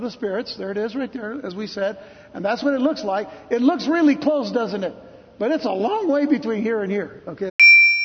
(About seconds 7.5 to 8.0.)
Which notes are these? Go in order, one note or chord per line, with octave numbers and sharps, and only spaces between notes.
D7